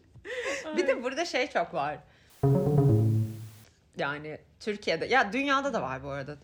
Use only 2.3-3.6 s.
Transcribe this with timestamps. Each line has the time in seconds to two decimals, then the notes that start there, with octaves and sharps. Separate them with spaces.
2.43 C#3
2.55 F#3
2.66 D3
2.78 C#3
2.89 A2